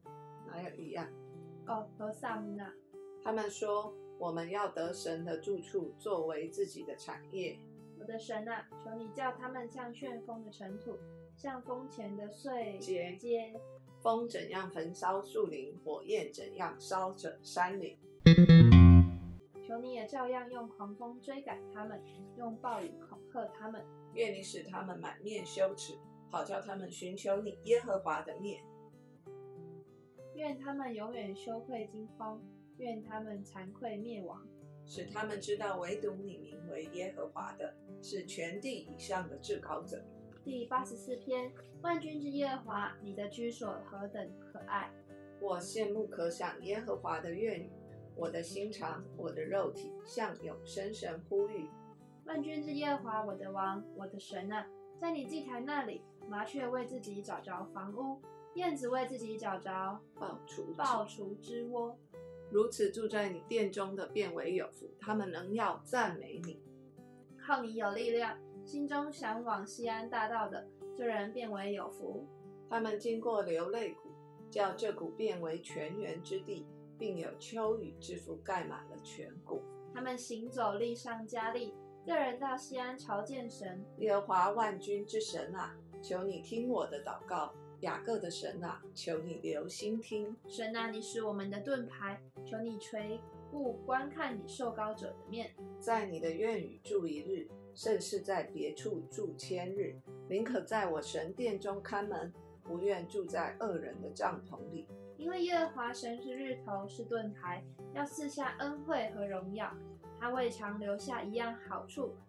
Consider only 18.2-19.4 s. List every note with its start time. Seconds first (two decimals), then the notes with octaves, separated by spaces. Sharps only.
18.26 E3
18.38 F3
18.49 E3
18.60 A#2
18.72 F2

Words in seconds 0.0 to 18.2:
哪有一样？哦，和萨姆纳，他们说我们要得神的住处作为自己的产业。我的神啊，求你叫他们像旋风的尘土，像风前的碎秸。风怎样焚烧树林，火焰怎样烧着山林。